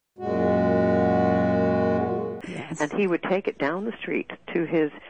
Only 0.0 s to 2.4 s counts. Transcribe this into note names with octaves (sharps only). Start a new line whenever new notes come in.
F#2 A#2 G#3 F#4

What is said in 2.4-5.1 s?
Yes. And he would take it down the street to his